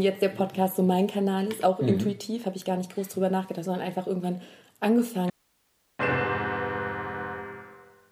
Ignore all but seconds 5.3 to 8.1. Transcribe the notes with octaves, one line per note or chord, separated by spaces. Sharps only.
F1 G#2 B4 G6 C7 E7